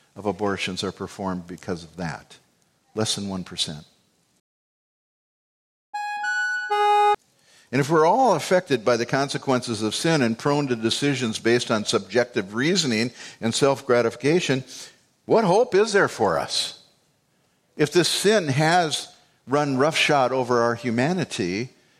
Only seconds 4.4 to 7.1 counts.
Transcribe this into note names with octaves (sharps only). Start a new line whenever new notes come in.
G#5
F#6
G#4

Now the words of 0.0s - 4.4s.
of abortions are performed because of that. Less than 1%.